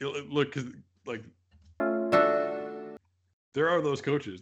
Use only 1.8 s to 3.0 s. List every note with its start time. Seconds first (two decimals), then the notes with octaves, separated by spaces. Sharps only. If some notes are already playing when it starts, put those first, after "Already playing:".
Already playing: A3 C#4 F4
2.12 A3 D4 F#4 A4